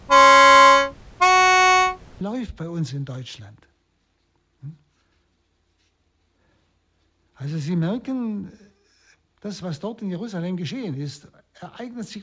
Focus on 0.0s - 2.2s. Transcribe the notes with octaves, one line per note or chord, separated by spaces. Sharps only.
C#4 C6
F#4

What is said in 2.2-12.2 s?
läuft bei uns in Deutschland. Also Sie merken, das, was dort in Jerusalem geschehen ist, ereignet sich